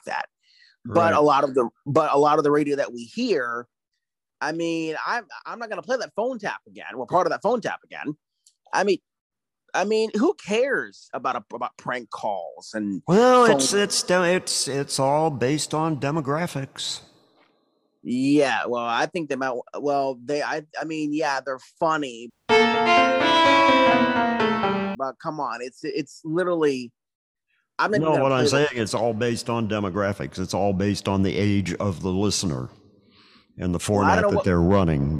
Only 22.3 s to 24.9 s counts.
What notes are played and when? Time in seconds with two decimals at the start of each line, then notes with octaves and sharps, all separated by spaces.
22.49 A#3 A4
22.74 A#3
22.86 F4
22.97 C4
23.20 D4 E4
23.45 C#4
23.68 C4
23.86 A#3
23.91 B3
24.16 A#3
24.40 A3
24.63 G3